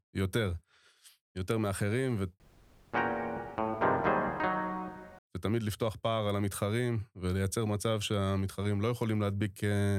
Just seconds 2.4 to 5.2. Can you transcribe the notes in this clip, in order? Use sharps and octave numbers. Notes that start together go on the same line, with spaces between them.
E2 A#2 C#4 F#4 G5 A#5
A2
G2 C3 D#3 F3 G3 G#3
D#2 F#3 G3 G#4 C5
F#3 D#4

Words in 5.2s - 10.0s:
ותמיד לפתוח פער על המתחרים, ולייצר מצב שהמתחרים לא יכולים להדביק אה,